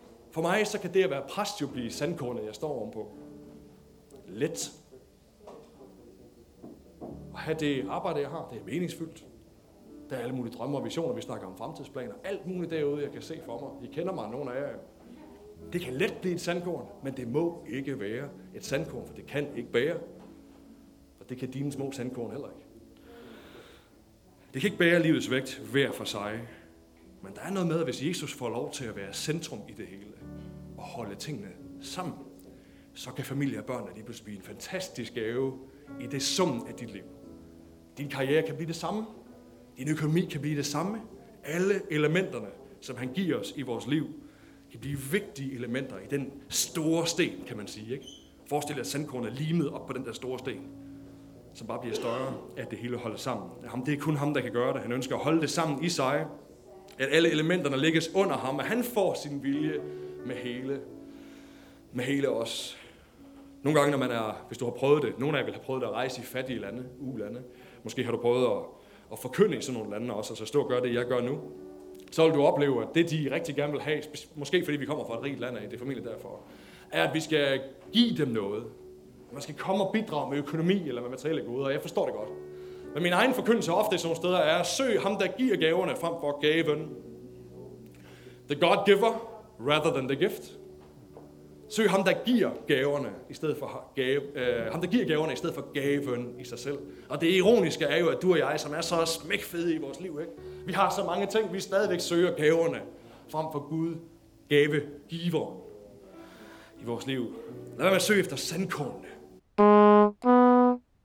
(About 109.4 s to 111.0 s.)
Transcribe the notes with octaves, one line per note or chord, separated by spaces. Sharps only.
G#3
B3